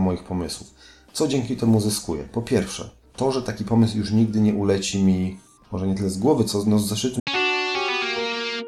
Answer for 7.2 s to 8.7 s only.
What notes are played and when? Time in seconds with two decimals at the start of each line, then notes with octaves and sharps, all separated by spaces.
7.27 C#4
7.33 D4 F#4
7.75 C#4 G4
7.89 B3
8.02 A#3
8.16 A#4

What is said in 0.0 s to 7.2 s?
moich pomysłów. Co dzięki temu zyskuję? Po pierwsze, to, że taki pomysł już nigdy nie uleci mi, może nie tyle z głowy, co no z zeszytu